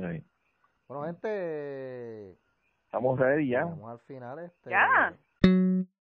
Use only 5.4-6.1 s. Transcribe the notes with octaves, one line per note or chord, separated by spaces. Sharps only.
F#3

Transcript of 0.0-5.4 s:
Sí. Bueno, gente, Estamos ready ya. llegamos al final. Este, Ya.